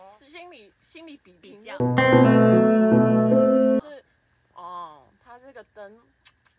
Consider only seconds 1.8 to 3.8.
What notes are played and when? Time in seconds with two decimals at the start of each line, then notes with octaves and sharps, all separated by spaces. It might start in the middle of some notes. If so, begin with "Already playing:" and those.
Already playing: B2
1.98 C4
2.12 B2
2.25 A3
2.52 F#3
2.91 B2
3.31 C4